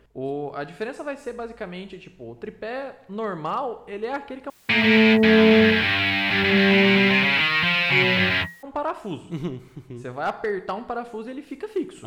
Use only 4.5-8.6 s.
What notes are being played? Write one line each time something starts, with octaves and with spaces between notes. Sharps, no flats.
A#2 A3
A#2
A2
F#2
G#2
G2
F#2
G2
G2 G3
G2
G#2
G2
A2
A#2
B2
C3
C#3
D#3
F3
C#3 F#3
B2
G2
F#2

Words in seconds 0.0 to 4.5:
O, a diferença vai ser basicamente, tipo, o tripé normal, ele é aquele que é